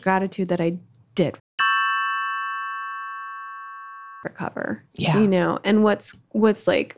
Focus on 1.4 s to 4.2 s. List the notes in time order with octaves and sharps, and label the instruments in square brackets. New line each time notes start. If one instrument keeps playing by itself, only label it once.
[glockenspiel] C#6 E6 G6 A6 E7 F#7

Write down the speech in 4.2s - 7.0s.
recover. Yeah. You know, and what's what's like